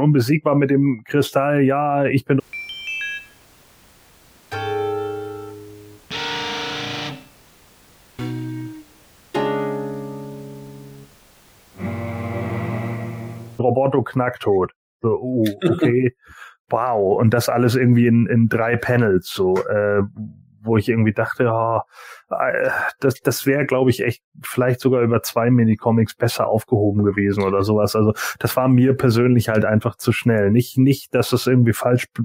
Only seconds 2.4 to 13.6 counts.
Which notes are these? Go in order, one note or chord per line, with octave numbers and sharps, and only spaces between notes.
D7
G7
E7
G#6
G#2 C#4 A4 G5
D3 A#4
B2 D#4
C#3 G#3 D4 A#5
G2 A#2 E3